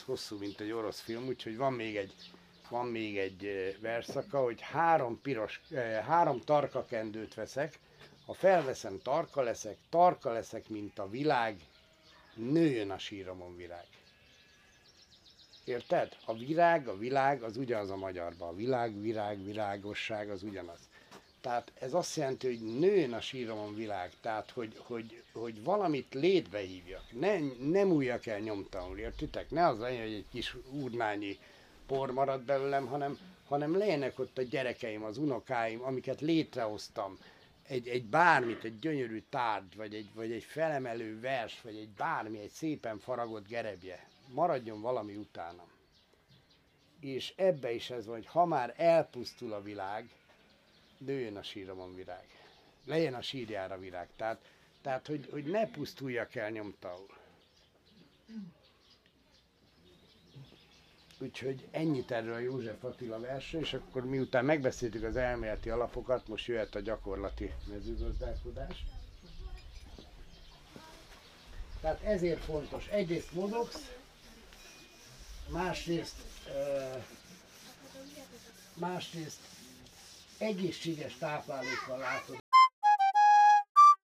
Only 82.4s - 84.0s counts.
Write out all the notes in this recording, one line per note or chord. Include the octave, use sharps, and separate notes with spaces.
C6
G#5
G5
G#5
D6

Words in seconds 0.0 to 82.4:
hosszú, mint egy orosz film, úgyhogy van még egy, van még egy verszaka, hogy három, piros, három tarkakendőt veszek, ha felveszem, tarka leszek, tarka leszek, mint a világ, nőjön a síromon virág. Érted? A virág, a világ az ugyanaz a magyarban. A világ, virág, virágosság az ugyanaz. Tehát ez azt jelenti, hogy nőjön a síromon világ, tehát hogy, hogy, hogy valamit létbe hívjak, ne, nem újjak el nyomtalanul, értitek? Ne az legyen, hogy egy kis úrnányi por marad belőlem, hanem, hanem legyenek ott a gyerekeim, az unokáim, amiket létrehoztam, egy, egy bármit, egy gyönyörű tárgy, vagy egy, vagy egy felemelő vers, vagy egy bármi, egy szépen faragott gerebje, maradjon valami utána. És ebbe is ez van, hogy ha már elpusztul a világ, nőjön a síromon virág. Legyen a sírjára virág. Tehát, tehát hogy, hogy ne pusztuljak el nyomtaul. Úgyhogy ennyit erről a József Attila versről, és akkor miután megbeszéltük az elméleti alapokat, most jöhet a gyakorlati mezőgazdálkodás. Tehát ezért fontos, egyrészt mozogsz, másrészt, másrészt egészséges táplálékkal látod